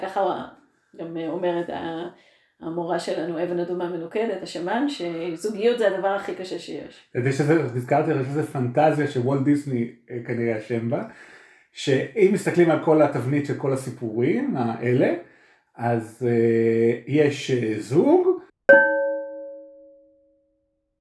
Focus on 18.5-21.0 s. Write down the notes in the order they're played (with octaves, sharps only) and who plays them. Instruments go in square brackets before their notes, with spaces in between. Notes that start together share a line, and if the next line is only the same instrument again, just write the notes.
[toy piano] D#4 C#5